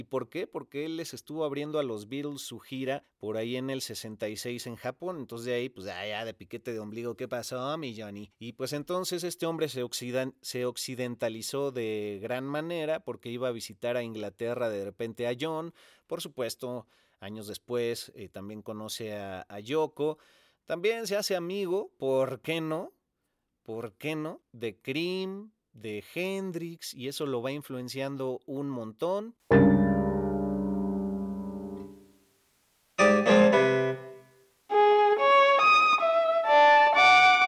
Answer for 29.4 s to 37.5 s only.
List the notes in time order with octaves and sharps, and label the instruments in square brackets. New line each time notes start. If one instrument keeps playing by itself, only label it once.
[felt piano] C#2 G2 A#4 A6
[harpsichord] G#2 G4 D5 D#6
A#2 F3 G#3 C4
C3 B4
[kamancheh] G#4
C#5
D#6
E5
D5 A5
F#5 D6